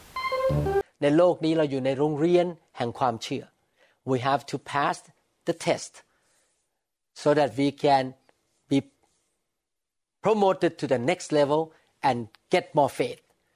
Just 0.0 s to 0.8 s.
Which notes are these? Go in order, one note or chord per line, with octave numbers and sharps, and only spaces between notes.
C6
C5
D2
G4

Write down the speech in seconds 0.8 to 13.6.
ในโลกนี้เราอยู่ในโรงเรียนแห่งความเชื่อ we have to pass the test so that we can be promoted to the next level and get more faith